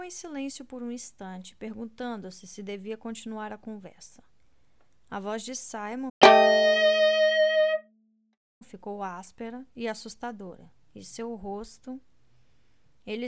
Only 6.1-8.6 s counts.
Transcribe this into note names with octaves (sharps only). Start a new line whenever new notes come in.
A3 G4 D#5